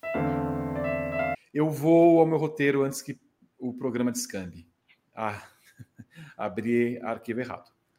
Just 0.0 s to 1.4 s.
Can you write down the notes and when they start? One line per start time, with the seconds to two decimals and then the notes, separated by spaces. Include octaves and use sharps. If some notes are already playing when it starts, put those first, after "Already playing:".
0.03 E5
0.14 E2 D3 A3 C4 F5
0.76 D5
0.84 E5
1.12 E5
1.19 F5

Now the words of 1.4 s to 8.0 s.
Eu vou ao meu roteiro antes que o programa descambe. Ah, abri arquivo errado.